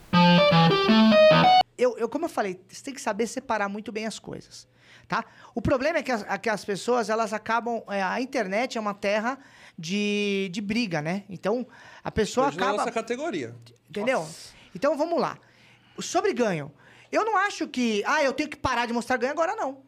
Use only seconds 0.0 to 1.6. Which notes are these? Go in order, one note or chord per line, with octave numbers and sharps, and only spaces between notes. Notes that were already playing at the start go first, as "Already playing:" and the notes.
F3
D5
E3
G4
A3
D#5
E2
F#5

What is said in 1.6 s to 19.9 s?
Eu, eu, como eu falei, você tem que saber separar muito bem as coisas. Tá? O problema é que as, é que as pessoas, elas acabam. é, a internet é uma terra de, de briga, né? Então, a pessoa Hoje na acaba. nossa categoria. Entendeu? Então vamos lá. Sobre ganho. Eu não acho que. Ah, eu tenho que parar de mostrar ganho agora, não.